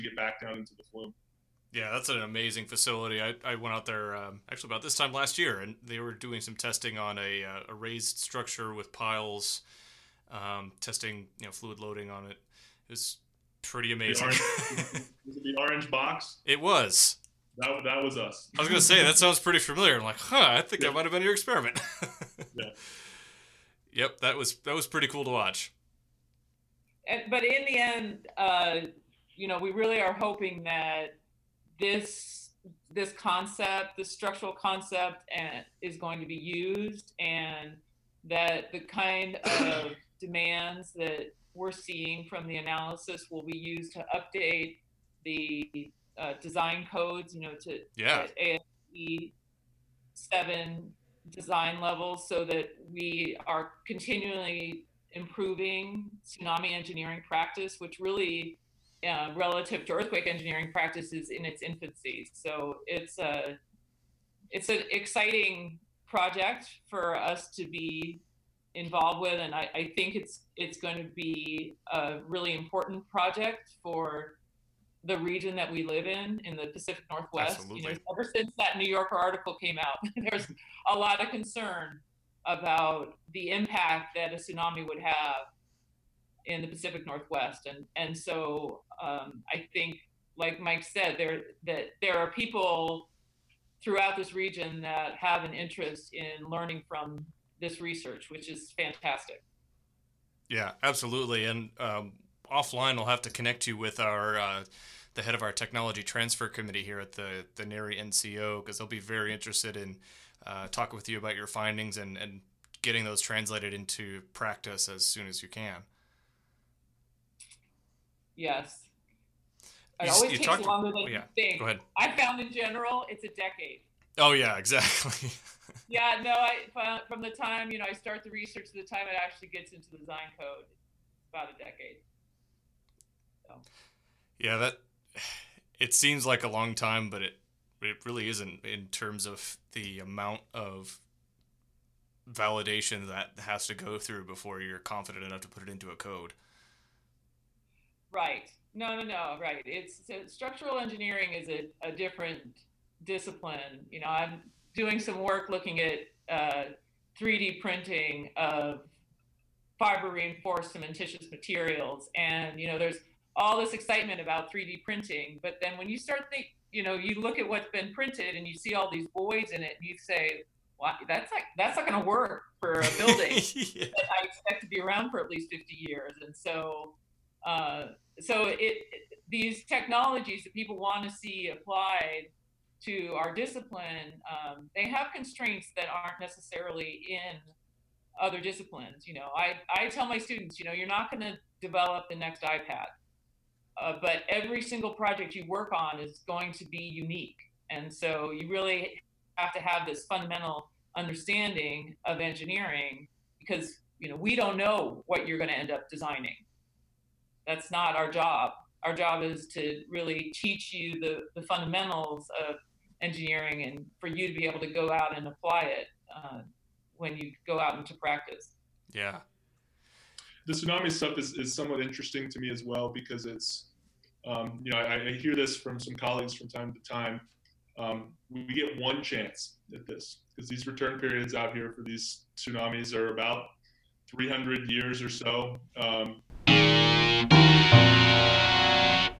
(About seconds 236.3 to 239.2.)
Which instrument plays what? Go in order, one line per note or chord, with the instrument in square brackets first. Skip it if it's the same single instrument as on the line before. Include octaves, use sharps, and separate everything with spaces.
[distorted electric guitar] A#2 [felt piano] D#3 G#3
[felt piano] D#2 D#3 E4 [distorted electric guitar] F#4 A#4
[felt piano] F2 A#2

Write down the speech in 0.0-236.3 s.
get back down into the flume. Yeah, that's an amazing facility. I, I went out there um, actually about this time last year, and they were doing some testing on a, uh, a raised structure with piles, um, testing you know fluid loading on it. It was Pretty The amazing. orange, was it the orange box? it was. That, that was us. I was gonna say that sounds pretty familiar. I'm like, huh? I think that might have been your experiment. Yeah. Yep, that was that was pretty cool to watch. and, but in the end, uh, you know, we really are hoping that this this concept, this structural concept, and is going to be used, and that the kind of demands that we're seeing from the analysis will be used to update the uh, design codes, you know, to Yeah. ASCE seven design levels, so that we are continually improving tsunami engineering practice, which really, uh, relative to earthquake engineering practice, is in its infancy. So it's a it's an exciting project for us to be involved with, and I, I think it's it's going to be a really important project for the region that we live in in the Pacific Northwest. You know, Absolutely. ever since that New Yorker article came out, there's a lot of concern about the impact that a tsunami would have in the Pacific Northwest, and and so um, I think, like Mike said, there that there are people throughout this region that have an interest in learning from this research, which is fantastic. Yeah, absolutely. And um, offline, I'll have to connect you with our uh, the head of our technology transfer committee here at the the NHERI NCO because they'll be very interested in uh, talking with you about your findings and and getting those translated into practice as soon as you can. Yes. It You- always you takes longer than oh, you think. Go ahead. I found in general, it's a decade. Oh yeah, exactly. Yeah, no, I from- the time you know I start the research to the time it actually gets into the design code, it's about a decade. yeah, that it seems like a long time, but it it really isn't in terms of the amount of validation that has to go through before you're confident enough to put it into a code. Right. No, no, no. Right. It's so structural engineering is a, a different discipline. You know, I'm doing some work looking at uh, 3D printing of fiber reinforced cementitious materials, and you know, there's all this excitement about 3D printing, but then when you start think, you know, you look at what's been printed and you see all these voids in it, and you say, "Wow, that's like that's not going to work for a building." yeah. that I expect to be around for at least 50 years. And so, uh, so it, it- these technologies that people want to see applied to our discipline, um, they have constraints that aren't necessarily in other disciplines. You know, I, I tell my students, you know, you're not going to develop the next iPad, uh, but every single project you work on is going to be unique. And so you really have to have this fundamental understanding of engineering because you know we don't know what you're going to end up designing that's not our job our job is to really teach you the, the fundamentals of engineering and for you to be able to go out and apply it uh, when you go out into practice Yeah. The tsunami stuff is, is somewhat interesting to me as well because it's um, you know I, I hear this from some colleagues from time to time. Um, we get one chance at this because these return periods out here for these tsunamis are about 300 years or so. Um,